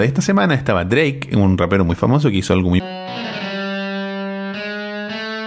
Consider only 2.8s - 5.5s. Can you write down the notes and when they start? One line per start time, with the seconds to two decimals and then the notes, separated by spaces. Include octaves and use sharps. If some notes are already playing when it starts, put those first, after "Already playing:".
Already playing: F#3
3.07 B3
3.16 A#3
3.24 A3
3.32 G#3
3.40 G3
4.54 G#3
5.09 A3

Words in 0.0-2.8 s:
esta semana estaba Drake, un rapero muy famoso que hizo algo muy